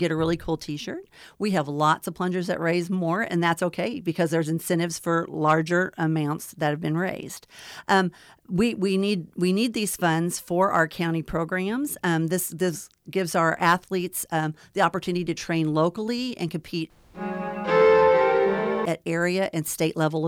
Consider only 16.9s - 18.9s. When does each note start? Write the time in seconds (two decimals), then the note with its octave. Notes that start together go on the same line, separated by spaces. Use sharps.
17.15 F#3 G#3
17.66 A4 C5
18.13 G4 A#4
18.45 G3 A3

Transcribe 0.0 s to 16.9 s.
get a really cool t shirt. We have lots of plungers that raise more, and that's okay because there's incentives for larger amounts that have been raised. Um, we, we need we need these funds for our county programs. Um, this this gives our athletes um, the opportunity to train locally and compete